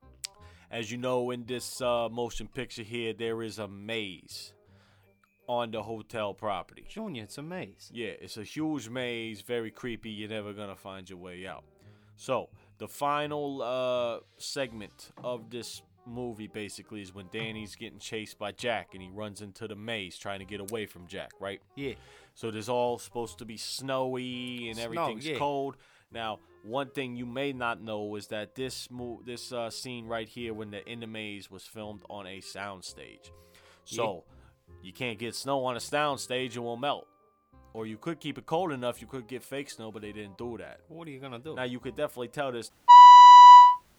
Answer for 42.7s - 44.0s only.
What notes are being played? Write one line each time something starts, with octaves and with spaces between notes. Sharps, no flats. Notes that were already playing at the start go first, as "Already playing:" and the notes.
B5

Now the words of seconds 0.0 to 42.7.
as you know, in this uh, motion picture here, there is a maze on the hotel property. Junior, it's a maze. Yeah, it's a huge maze, very creepy. You're never gonna find your way out. So the final uh, segment of this movie basically is when Danny's getting chased by Jack and he runs into the maze trying to get away from Jack, right? Yeah. So there's all supposed to be snowy and Snow, everything's yeah. cold. Now, one thing you may not know is that this mo- this uh, scene right here when the in the maze was filmed on a soundstage. So you can't get snow on a soundstage; it will melt. Or you could keep it cold enough, you could get fake snow, but they didn't do that. What are you gonna do? Now you could definitely tell this.